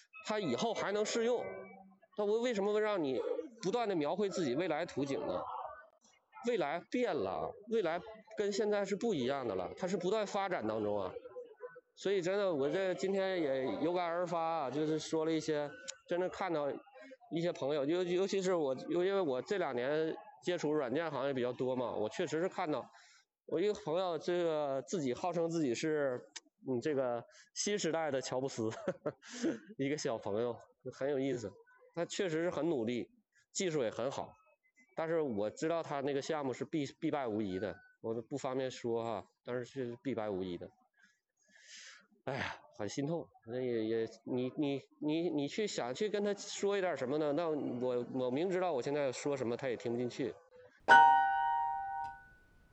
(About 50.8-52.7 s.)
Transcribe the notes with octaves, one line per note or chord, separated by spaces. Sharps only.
G5 A#5 F#6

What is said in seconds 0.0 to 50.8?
他以后还能适用？那我为什么会让你不断的描绘自己未来图景呢？未来变了，未来跟现在是不一样的了，它是不断发展当中啊。所以真的，我这今天也有感而发啊，就是说了一些，真的看到一些朋友，尤尤其是我，因为我这两年。接触软件行业比较多嘛，我确实是看到我一个朋友，这个自己号称自己是嗯这个新时代的乔布斯，一个小朋友很有意思，他确实是很努力，技术也很好，但是我知道他那个项目是必必败无疑的，我都不方便说哈，但是是必败无疑的。哎呀，很心痛，那也也，你你你你去想去跟他说一点什么呢？那我我明知道我现在说什么他也听不进去，